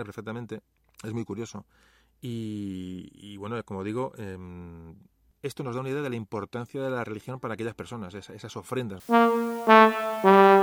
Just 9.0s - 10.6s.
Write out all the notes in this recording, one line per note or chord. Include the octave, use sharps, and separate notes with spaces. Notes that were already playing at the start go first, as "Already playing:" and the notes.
A#3
A3
G3